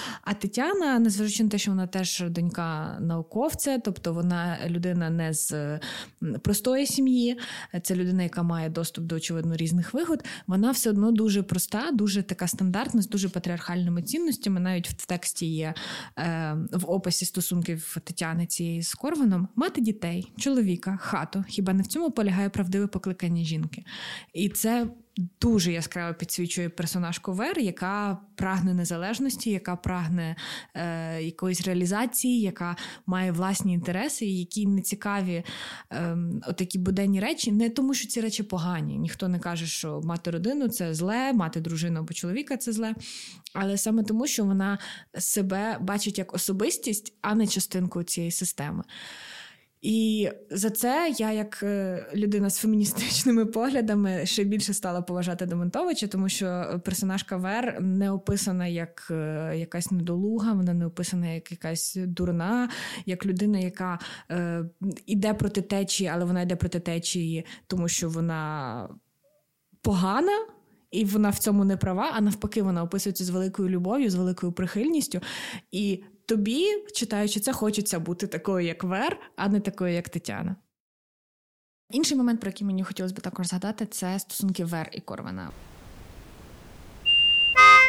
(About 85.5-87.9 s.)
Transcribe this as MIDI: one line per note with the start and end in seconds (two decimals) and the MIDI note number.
87.06 87.53 101
87.57 87.85 72
87.57 87.76 87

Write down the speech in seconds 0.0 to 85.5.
А Тетяна, незважаючи на те, що вона теж донька науковця, тобто вона людина не з простої сім'ї, це людина, яка має доступ до очевидно різних вигод. Вона все одно дуже проста, дуже така стандартна, з дуже патріархальними цінностями. Навіть в тексті є е, в описі стосунків Тетяни цієї з Корваном мати дітей, чоловіка, хату. Хіба не в цьому полягає правдиве покликання жінки. І це дуже яскраво підсвічує персонаж Ковер, яка прагне незалежності, яка прагне е, якоїсь реалізації, яка має власні інтереси, які не цікаві е, отакі буденні речі, не тому, що ці речі погані. Ніхто не каже, що мати родину це зле, мати дружину або чоловіка це зле. Але саме тому, що вона себе бачить як особистість, а не частинку цієї системи. І за це я, як е, людина з феміністичними поглядами, ще більше стала поважати Демонтовича, тому що персонаж Кавер не описана як е, якась недолуга, вона не описана як якась дурна, як людина, яка е, іде проти течії, але вона йде проти течії, тому що вона погана. І вона в цьому не права, а навпаки, вона описується з великою любов'ю, з великою прихильністю. І тобі, читаючи це, хочеться бути такою, як Вер, а не такою, як Тетяна. Інший момент, про який мені хотілося б також згадати, це стосунки Вер і Корвана.